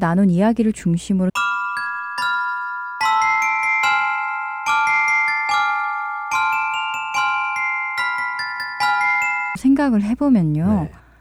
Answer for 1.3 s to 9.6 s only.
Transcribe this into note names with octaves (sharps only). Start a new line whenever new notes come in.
B5 D6 F6 E7
G#6
B5 F6 A6
A5 C6 E6 B6
C7
D7
C7
G#5 C6 F6 E7
A5 D6 F6 D7
C7
C7
A6
G#5 D6 F6
A5 C6 F6 D7
E7
F7
E7
G#5 C6 F6 D7
C7
B5 F6 B6
B6
A6
A6
G#5 B5 F6 B6
C7
E7